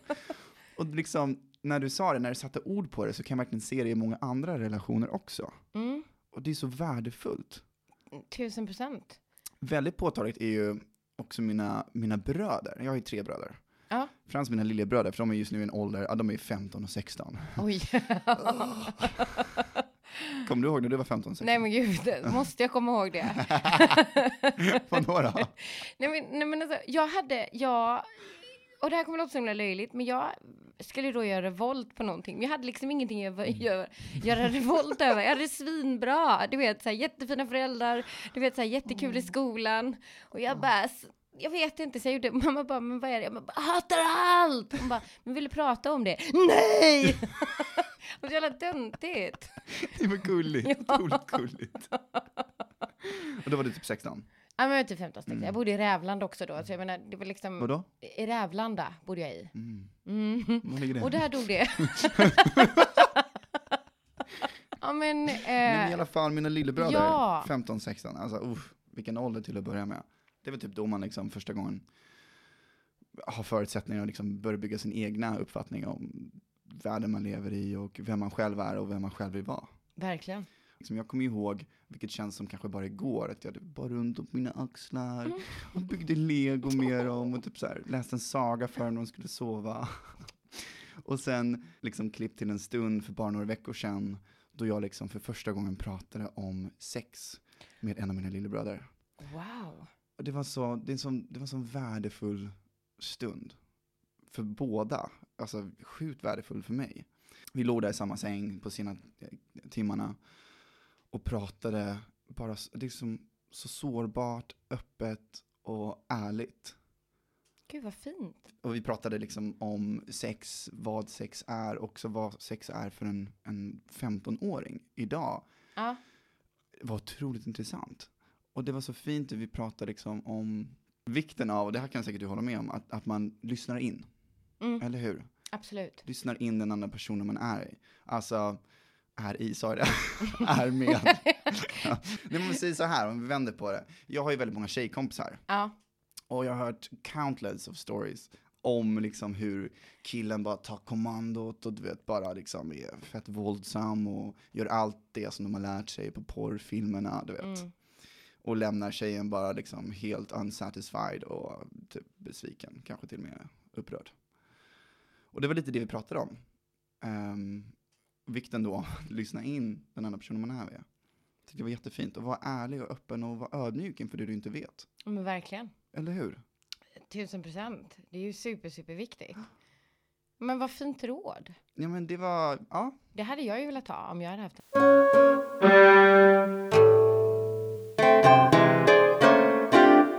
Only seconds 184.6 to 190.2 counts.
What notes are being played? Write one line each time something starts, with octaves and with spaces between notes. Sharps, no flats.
C#4 C#5 F#5
A#3 C4 C#4
G3
A2 G3 A3
A3 C4
F#2 C3 C5 G5
C3 E3 G#3
G#4 C5 D5
A3 A#3 C#4 C5 C#5
A3 C4 D4 F4 G4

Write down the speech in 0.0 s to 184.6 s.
och liksom, när du sa det, när du satte ord på det, så kan jag verkligen se det i många andra relationer också. Mm. Och det är så värdefullt. Tusen procent. Väldigt påtagligt är ju också mina, mina bröder, jag har ju tre bröder. Ja. Främst mina lillebröder, för de är just nu i en ålder, ja de är 15 och 16. Oj. Kommer du ihåg när du var 15 och 16? Nej men gud, måste jag komma ihåg det? Vadå då? Nej men, nej, men alltså, jag hade, jag, och det här kommer låta så himla löjligt, men jag skulle då göra revolt på någonting. Men jag hade liksom ingenting att Mm. göra, göra revolt över. Jag hade det svinbra, du vet, så här, jättefina föräldrar, du vet, så här, jättekul i skolan. Och jag bara, jag vet inte, så jag gjorde, mamma bara, men vad är det? Jag bara, hatar allt! Hon bara, men vill du prata om det? Nej! och så jävla töntigt. Det var gulligt, Ja. otroligt gulligt. Och då var du typ 16? Ja, men jag var typ 15 stycken. Jag bodde i Rävland också då, så jag menar, det var liksom... Vadå? I Rävlanda bodde jag i. Mm. Mm. Var ligger det? Och där dog det. ja men, Nej, men i eh, alla fall mina lillebröder, ja. 15-16, alltså uff, vilken ålder till att börja med. Det var typ då man liksom första gången har förutsättningar att liksom börja bygga sin egna uppfattning om världen man lever i och vem man själv är och vem man själv vill vara. verkligen. Liksom jag kommer ihåg, vilket känns som kanske bara igår, att jag hade bara runt upp mina axlar Mm. och byggde lego med dem och typ så här, läste en saga för när de skulle sova. Och sen liksom klipp till en stund för bara några veckor sedan, då jag liksom för första gången pratade om sex med en av mina lillebröder. Wow. Och det var så, det är en sån, det var en sån värdefull stund. För båda, alltså sjukt värdefull för mig. Vi låg där i samma säng på sina eh, timmarna och pratade bara, s- det är som så sårbart, öppet och ärligt. Gud vad fint. Och vi pratade liksom om sex, vad sex är, också vad sex är för en, en 15-åring idag. Ja, Det var otroligt intressant. Och det var så fint att vi pratade liksom om vikten av, och det här kan säkert du hålla med om, att, att man lyssnar in. Mm. Eller hur? absolut. Lyssnar in den andra personen man är i. Alltså, är i, sa jag det? är med. ja. Nej, men säg så här, om vi vänder på det. Jag har ju väldigt många tjejkompisar. Ja, Och jag har hört countless of stories om liksom hur killen bara tar kommandot och du vet bara liksom är fett våldsam och gör allt det som de har lärt sig på porrfilmerna, du vet. mm. Och lämnar tjejen bara liksom helt unsatisfied och typ besviken, kanske till och med upprörd. Och det var lite det vi pratade om. Ehm, vikten då att lyssna in den andra personen man är med. Tyckte det var jättefint och vara ärlig och öppen och vara ödmjuk inför det du inte vet. men verkligen. Eller hur? Tusen procent. Det är ju super, super viktigt. Men vad fint råd. Ja men det var, ja, Det hade jag ju velat ha om jag hade haft